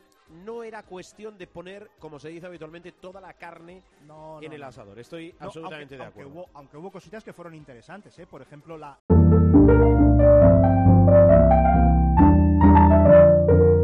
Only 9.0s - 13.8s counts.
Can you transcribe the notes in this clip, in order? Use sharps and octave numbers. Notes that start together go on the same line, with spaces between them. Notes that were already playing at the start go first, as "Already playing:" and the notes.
F2 E3 G3 A#3 A4
A4
C2 A#2 A3 D4 G4
A#4
F5
C2 A#2 A3 D4
D5
G1 G2 F3 C4 E5
G5
G1 G2 F3 C4
D5
C2 C3 E3 A#3 E5
G5
F5
C2 C3 E3 A#3 G5
E2 E3 G3 D4 A5
E2 E3 G3 D4 A#5
A5
E5
F2 D3 F3 D5
F2 D3 F3 A#4